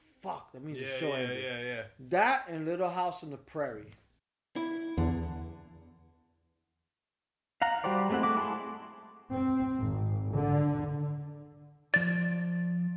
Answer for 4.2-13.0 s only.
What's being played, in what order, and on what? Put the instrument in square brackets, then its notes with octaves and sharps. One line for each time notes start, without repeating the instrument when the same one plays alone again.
[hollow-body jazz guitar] E4
[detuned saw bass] E2 [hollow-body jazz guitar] D3
[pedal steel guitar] F5 F#5 A#5
G3 F#4 G4 C5 D5
G#3 A3 C4 E4 F#5
A3 F#4 D6
E4 G#4 A5 B5 C6
[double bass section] C4
G#1
D3
[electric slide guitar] F3 D5 [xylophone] A6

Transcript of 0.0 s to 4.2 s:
fuck. That means the Yeah, show yeah, ended. yeah, yeah. That and Little House on the Prairie.